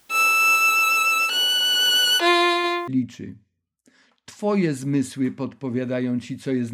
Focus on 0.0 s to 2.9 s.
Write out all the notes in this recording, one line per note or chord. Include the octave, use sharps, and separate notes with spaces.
E6
F#6
F4